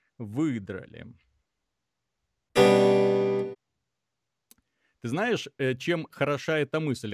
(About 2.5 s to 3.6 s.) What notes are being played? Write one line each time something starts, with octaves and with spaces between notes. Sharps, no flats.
B2 G3 B3 C#4 D4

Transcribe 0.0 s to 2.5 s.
выдрали.